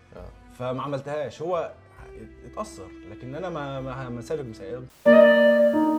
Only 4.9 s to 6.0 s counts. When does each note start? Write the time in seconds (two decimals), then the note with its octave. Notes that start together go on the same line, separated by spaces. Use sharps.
5.06 A#3 D5
5.13 D#5
5.20 D5
5.73 D#4